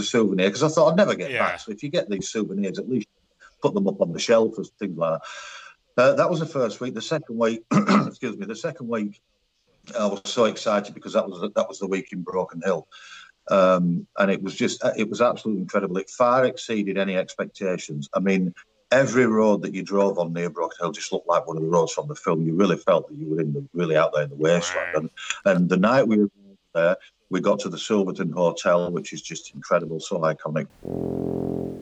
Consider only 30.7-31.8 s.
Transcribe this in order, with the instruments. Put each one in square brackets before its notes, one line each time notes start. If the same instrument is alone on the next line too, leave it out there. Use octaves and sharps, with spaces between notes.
[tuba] F1